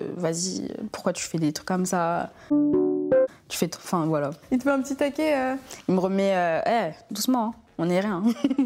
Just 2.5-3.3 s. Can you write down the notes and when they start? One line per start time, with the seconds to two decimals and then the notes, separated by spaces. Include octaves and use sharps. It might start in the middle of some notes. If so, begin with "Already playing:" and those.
Already playing: D4
2.73 F#4
3.12 C5